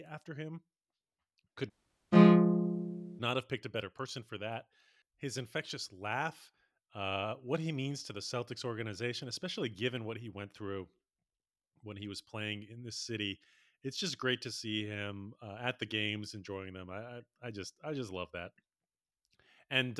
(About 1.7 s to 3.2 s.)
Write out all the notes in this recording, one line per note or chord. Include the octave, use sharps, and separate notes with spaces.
F3 G#3